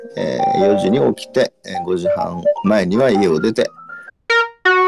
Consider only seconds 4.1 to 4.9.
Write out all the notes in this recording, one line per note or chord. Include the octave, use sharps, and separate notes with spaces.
A#4
F#4